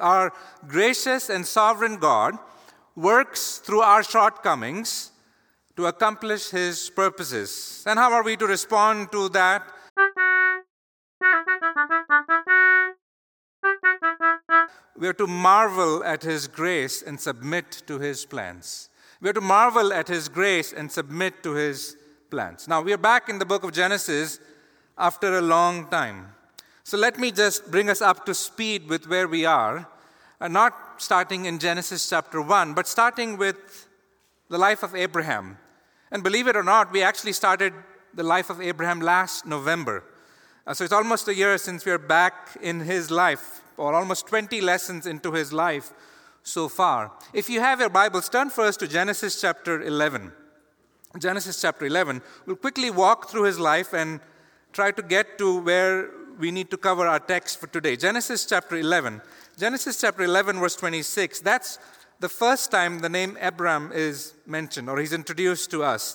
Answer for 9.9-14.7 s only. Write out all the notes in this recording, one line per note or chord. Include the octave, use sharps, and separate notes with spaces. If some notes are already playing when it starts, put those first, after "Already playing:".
G4
F#4
F#4
E4
F#4
E4
D4
E4
D4
E4
F#4
G4
F#4
E4
E4
E4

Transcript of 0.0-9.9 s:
Our gracious and sovereign God works through our shortcomings to accomplish his purposes. And how are we to respond to that?